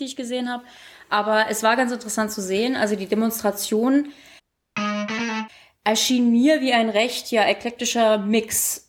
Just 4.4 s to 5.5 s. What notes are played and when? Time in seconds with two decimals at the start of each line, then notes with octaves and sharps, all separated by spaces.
4.78 G#3
5.10 A3
5.19 A#3
5.29 A3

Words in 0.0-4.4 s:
ich gesehen habe. Aber es war ganz interessant zu sehen. Also die Demonstration